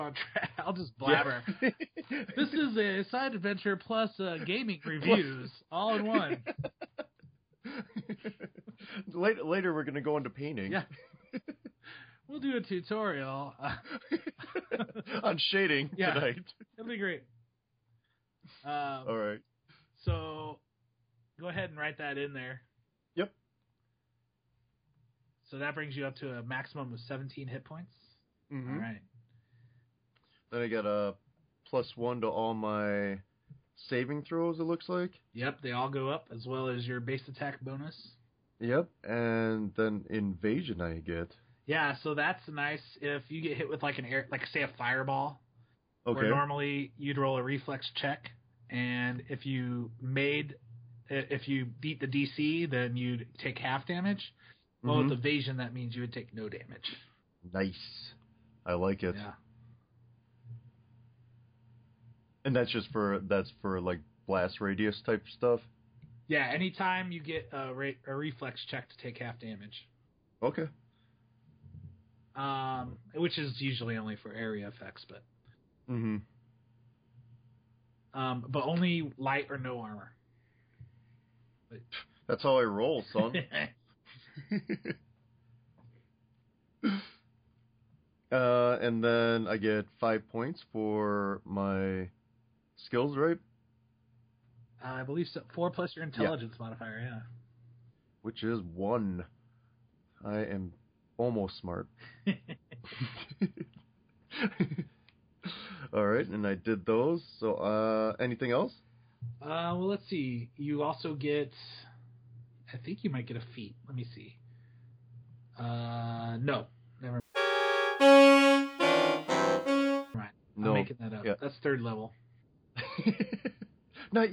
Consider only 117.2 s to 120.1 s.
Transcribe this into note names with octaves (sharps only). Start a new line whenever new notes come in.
G4 G#4 A#4 C#5 G#5
C#4
D#3 E3 C#4 D4 F4
G2 E3 F#3 C4
C#4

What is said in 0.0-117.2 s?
on track. I'll just blabber. This is a side adventure plus uh, gaming reviews all in one. later, later we're gonna go into painting. Yeah. We'll do a tutorial. On shading Yeah. tonight. it'll be great. Um, All right. So go ahead and write that in there. Yep. So that brings you up to a maximum of 17 hit points. Mhm. All right. Then I got a plus one to all my saving throws. It looks like. Yep, they all go up as well as your base attack bonus. Yep. And then evasion I get. Yeah, so that's nice if you get hit with like an air, like say a fireball, Okay. where normally you'd roll a reflex check, and if you made, if you beat the DC, then you'd take half damage. Well, Mhm. with evasion, that means you would take no damage. Nice. I like it. Yeah. And that's just for that's for like blast radius type stuff. Yeah, anytime you get a, ra- a reflex check to take half damage, Okay. um, which is usually only for area effects, but Mm-hmm. um, but only light or no armor. That's how I roll, son. uh, and then I get five points for my skills, right? I believe so. Four plus your intelligence modifier. Yeah. Which is one. I am almost smart. All right, and I did those. So, uh, anything else? Uh, well, let's see. You also get. I think you might get a feat. Let me see. Uh, no, never